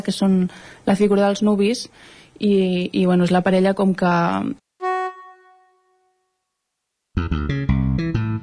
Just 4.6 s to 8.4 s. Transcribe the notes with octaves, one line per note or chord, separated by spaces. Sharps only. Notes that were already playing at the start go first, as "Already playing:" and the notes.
F#4
E2
D2
C#3
C2
E3
A2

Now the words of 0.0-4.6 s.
que són la figura dels nuvis, i, i bueno, és la parella com que,